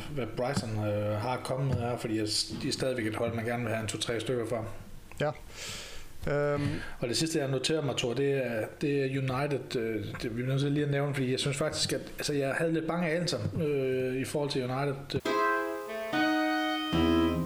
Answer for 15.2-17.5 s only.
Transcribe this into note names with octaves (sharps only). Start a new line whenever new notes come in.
E4 G#4 C5 E5
A3
D#4 D#5 F#5
E2 C4 E4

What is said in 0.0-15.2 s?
hvad Brighton øh, har kommet med her, fordi de er stadigvæk et hold, man gerne vil have en to-tre stykker fra. Ja. Um, og det sidste, jeg noterer mig, tror, det er, det er United. Øh, det, vi er nødt til lige at nævne, fordi jeg synes faktisk, at altså, jeg havde lidt bange anelser øh, i forhold til United.